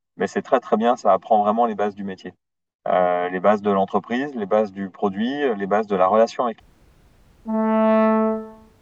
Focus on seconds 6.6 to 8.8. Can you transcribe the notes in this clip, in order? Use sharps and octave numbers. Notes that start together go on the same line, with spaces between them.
A3